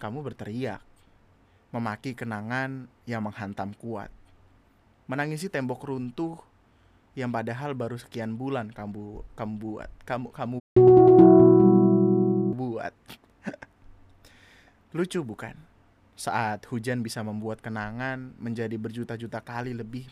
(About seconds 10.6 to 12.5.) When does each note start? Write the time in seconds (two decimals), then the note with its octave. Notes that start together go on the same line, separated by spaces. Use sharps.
10.76 B2 F#4
10.87 F#4
10.97 B2 E4
11.08 F#4
11.18 F#3 E4
11.40 B2
11.60 G3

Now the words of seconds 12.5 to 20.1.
buat. Lucu bukan? Saat hujan bisa membuat kenangan menjadi berjuta-juta kali lebih